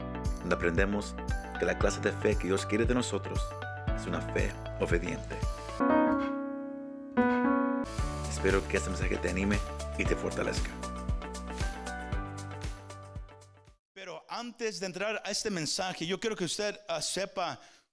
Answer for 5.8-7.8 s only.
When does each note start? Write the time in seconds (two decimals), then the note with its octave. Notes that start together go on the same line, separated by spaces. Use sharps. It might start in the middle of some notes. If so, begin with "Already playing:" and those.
Already playing: B3 C#4 F4
5.90 D#4
6.07 C#4
7.17 B3
7.44 C#4